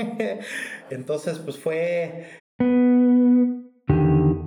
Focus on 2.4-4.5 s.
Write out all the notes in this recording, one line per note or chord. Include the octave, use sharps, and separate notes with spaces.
B3
E2 D3 D#3 G4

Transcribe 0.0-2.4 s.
Entonces, pues fue,